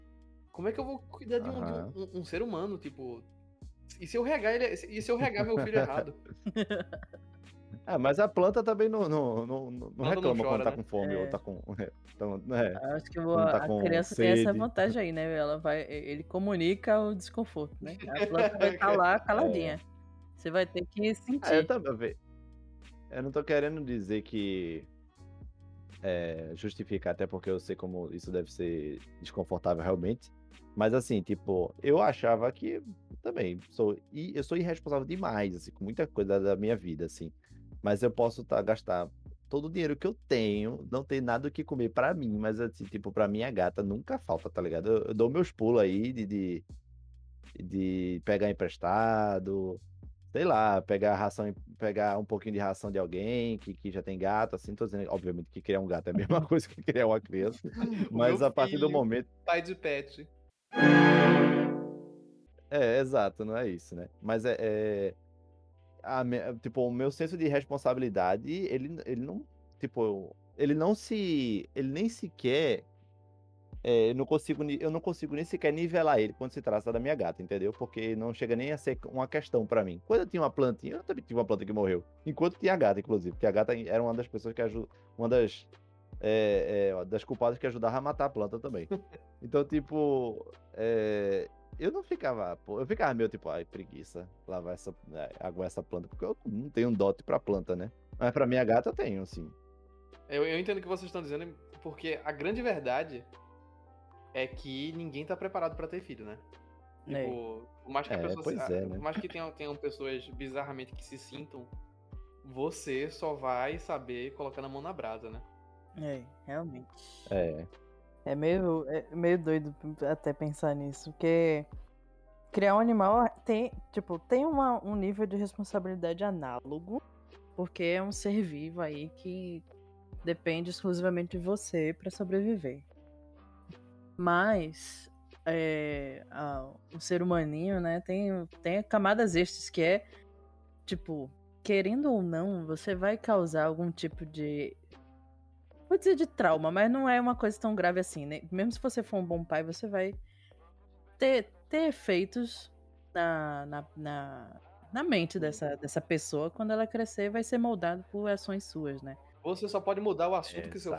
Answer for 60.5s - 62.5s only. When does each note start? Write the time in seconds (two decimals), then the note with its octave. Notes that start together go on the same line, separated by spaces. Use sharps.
60.77 D3 F3 B3 D4 G#5